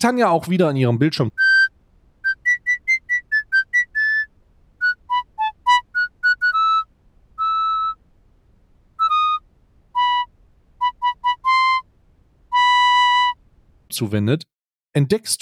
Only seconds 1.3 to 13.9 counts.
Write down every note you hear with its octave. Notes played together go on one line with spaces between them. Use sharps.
G6
G6
B6
B6
C7
B6
A6
G6
B6
A6
F#6
B5
A5
B5
F#6
F#6
F#6
E6
E6
E6
D#6
B5
B5
B5
B5
C6
B5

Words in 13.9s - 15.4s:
zuwendet, entdeckst